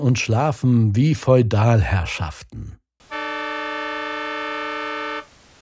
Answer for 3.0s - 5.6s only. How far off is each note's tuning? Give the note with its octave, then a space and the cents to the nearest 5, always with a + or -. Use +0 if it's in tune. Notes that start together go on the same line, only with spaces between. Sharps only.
D#4 -45 A4 +0 D5 -30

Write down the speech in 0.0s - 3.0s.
und Schlafen wie Feudalherrschaften.